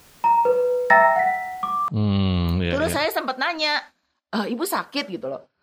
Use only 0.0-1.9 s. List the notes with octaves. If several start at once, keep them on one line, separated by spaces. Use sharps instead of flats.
A#5
B4
E5 G5 A#5 E6 A6 A#6
F#5 B6
D6